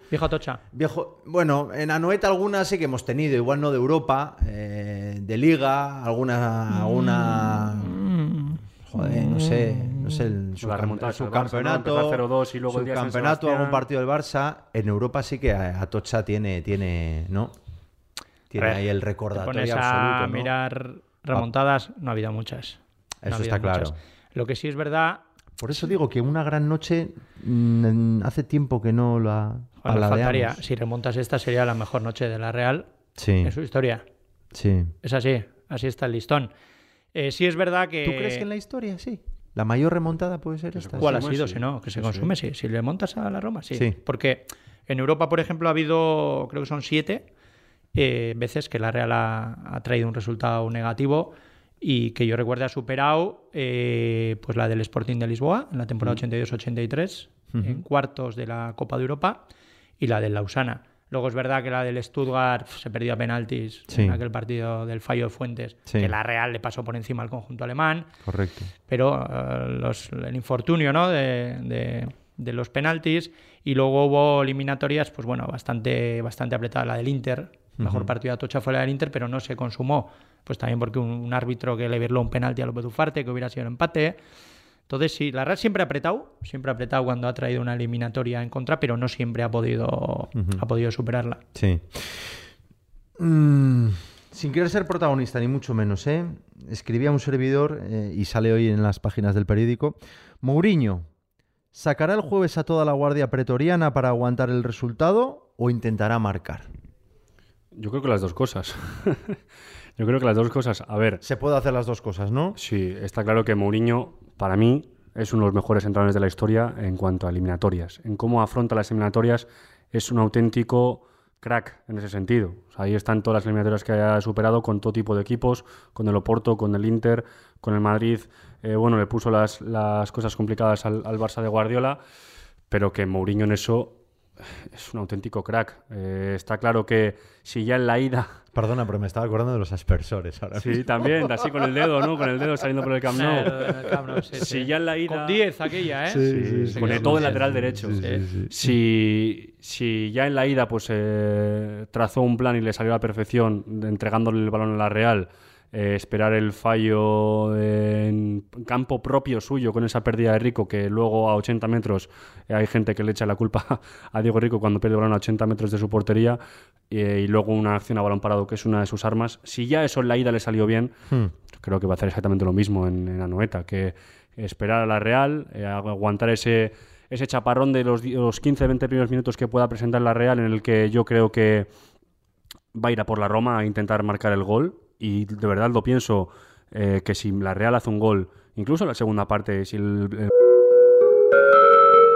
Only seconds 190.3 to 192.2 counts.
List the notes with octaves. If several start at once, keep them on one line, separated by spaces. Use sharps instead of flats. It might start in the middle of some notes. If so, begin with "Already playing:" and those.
Already playing: B4
F#4
B4
G#4
C#5 F6
E6
A#4
E6
A#4 E6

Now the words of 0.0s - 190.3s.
Viejo Tocha. Viejo, bueno, en Anoeta algunas sí que hemos tenido, igual no de Europa, eh, de Liga, alguna, alguna, joder, no sé, no sé, el La remontada su al Barça, ¿no? campeonato, Empezar 0-2 y luego el campeonato, algún partido del Barça. En Europa sí que Atocha tiene, tiene, ¿no? Tiene ver, ahí el Te recordatorio pones absoluto, a ¿no? mirar remontadas, no ha habido muchas. No Eso ha habido está claro. muchas. Lo que sí es verdad, Por eso digo que una gran noche mm, hace tiempo que no la faltaría. Si remontas esta, sería la mejor noche de la Real Sí, en su historia. sí. Es así, así está el listón. Eh, sí es verdad que... ¿Tú crees que en la historia sí? La mayor remontada puede ser esta. ¿Cuál ha sido? sí. Si no, que se consume, sí. Si le montas a la Roma, sí. Sí. Porque en Europa, por ejemplo, ha habido, creo que son siete eh, veces que la Real ha, ha traído un resultado negativo y que yo recuerde ha superado eh, pues la del Sporting de Lisboa en la temporada 82-83 en cuartos de la Copa de Europa y la del Lausana. Luego es verdad que la del Stuttgart se perdió a penaltis Sí. en aquel partido del fallo de Fuentes, Sí. que la Real le pasó por encima al conjunto alemán Correcto. pero eh, los- el infortunio ¿no? de, de- de los penaltis y luego hubo eliminatorias pues bueno bastante bastante apretada la del Inter mejor partido de Atocha fue la del Inter pero no se consumó pues también porque un, un árbitro que le virló un penalti a López Ufarte que hubiera sido el empate entonces sí la Real siempre ha apretado siempre ha apretado cuando ha traído una eliminatoria en contra pero no siempre ha podido ha podido superarla Sí. Mm, sin querer ser protagonista, ni mucho menos, ¿eh? escribía un servidor eh, y sale hoy en las páginas del periódico. Mourinho, ¿sacará el jueves a toda la guardia pretoriana para aguantar el resultado o intentará marcar? Yo creo que las dos cosas. Yo creo que las dos cosas. A ver, Se puede hacer las dos cosas, ¿no? sí, está claro que Mourinho, para mí, es uno de los mejores entrenadores de la historia en cuanto a eliminatorias. En cómo afronta las eliminatorias, es un auténtico crack en ese sentido. Ahí están todas las eliminatorias que haya superado con todo tipo de equipos, con el Oporto, con el Inter, con el Madrid. Eh, bueno, le puso las, las cosas complicadas al, al Barça de Guardiola, pero que Mourinho en eso es un auténtico crack. Eh, está claro que si ya en la ida Perdona, pero me estaba acordando de los aspersores ahora. Sí, también, así con el dedo, ¿no? Con el dedo saliendo por el Camp Nou. El Camp Nou, sí, Si sí. ya en la ida... Con 10 aquella, ¿eh? Sí, sí, con el- todo el lateral derecho. sí, sí. Si, si ya en la ida pues eh, trazó un plan y le salió a la perfección, entregándole el balón a la Real, eh, esperar el fallo en campo propio suyo con esa pérdida de Rico, que luego a 80 metros eh, hay gente que le echa la culpa a Diego Rico cuando pierde el balón a 80 metros de su portería, eh, y luego una acción a balón parado que es una de sus armas. Si ya eso en la ida le salió bien, Hmm. creo que va a hacer exactamente lo mismo en, en Anoeta, que esperar a la Real, aguantar ese, ese chaparrón de los, los 15-20 primeros minutos que pueda presentar la Real, en el que yo creo que va a ir a por la Roma a intentar marcar el gol. Y de verdad lo pienso eh, que si la Real hace un gol, incluso en la segunda parte, si el,